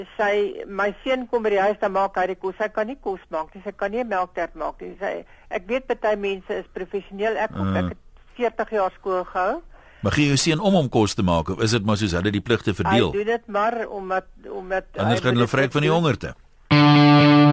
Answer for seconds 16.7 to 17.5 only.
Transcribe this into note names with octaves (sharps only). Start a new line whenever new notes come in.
D3
D4
D3